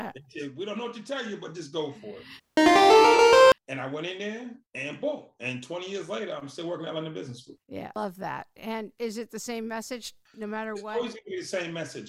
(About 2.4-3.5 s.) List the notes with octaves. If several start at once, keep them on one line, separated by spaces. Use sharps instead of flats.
D#4
F4
G4
A4
A#4
A#4
C5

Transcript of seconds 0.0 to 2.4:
said, we don't know what to tell you, but just go for it.